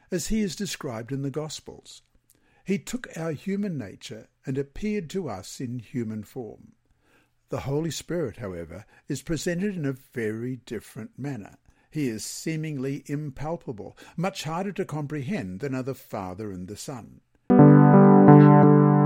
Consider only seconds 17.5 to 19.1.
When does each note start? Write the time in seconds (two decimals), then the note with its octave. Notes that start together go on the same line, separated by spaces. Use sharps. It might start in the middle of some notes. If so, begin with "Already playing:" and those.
Already playing: G3 B3
17.59 D3
17.94 G3
18.28 D3
18.63 D3